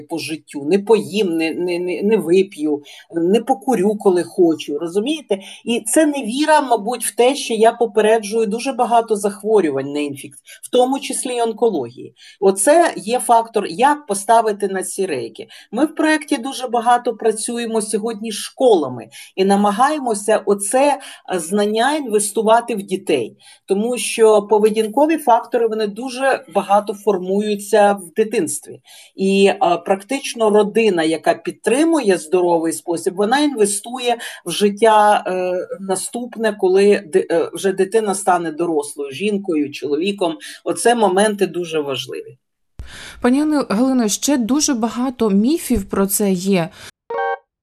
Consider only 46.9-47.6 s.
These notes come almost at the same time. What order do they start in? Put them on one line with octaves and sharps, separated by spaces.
A#4 C#5 G5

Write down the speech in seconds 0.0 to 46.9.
по життю, не поїм, не, не, не, не вип'ю, не покурю, коли хочу. Розумієте? І це не віра, мабуть, в те, що я попереджую дуже багато захворювань на інфікт, в тому числі й онкології. Оце є фактор, як поставити на ці рейки. Ми в проєкті дуже багато працюємо сьогодні з школами і намагаємося оце знання інвестувати в дітей, тому що поведінкові фактори вони дуже багато формуються в дитинстві. І а, практично родина, яка підтримує здоровий спосіб, вона інвестує в життя е, наступне, коли ди, е, вже дитина стане дорослою жінкою, чоловіком. Оце моменти дуже важливі. Пані Галино, ще дуже багато міфів про це є.